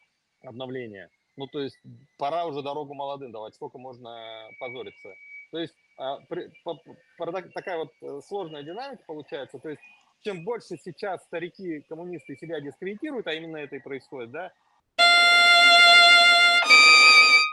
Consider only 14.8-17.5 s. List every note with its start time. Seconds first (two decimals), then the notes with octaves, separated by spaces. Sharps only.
14.99 F5
16.65 D#6 D7